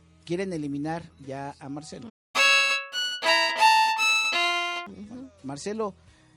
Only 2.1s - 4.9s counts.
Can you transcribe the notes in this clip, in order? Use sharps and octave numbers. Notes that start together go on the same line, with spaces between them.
C#5 E6
F#6
E4 A#5
A5 A#5
E6
F4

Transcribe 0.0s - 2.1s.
quieren eliminar ya a Marcelo.